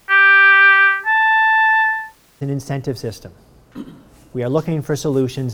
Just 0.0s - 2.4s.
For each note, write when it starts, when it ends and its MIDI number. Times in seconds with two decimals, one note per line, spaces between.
0.09 0.97 67
1.06 2.07 81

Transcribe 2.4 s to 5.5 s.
an incentive system. We are looking for solutions